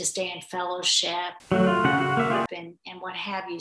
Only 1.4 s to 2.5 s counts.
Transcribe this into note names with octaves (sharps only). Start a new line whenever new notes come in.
F#3 A3 F#4
F4
C#3 F#4 F#5
F#4
A#3 E5
F4 G4 G#4 D5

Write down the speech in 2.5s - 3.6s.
and and what have you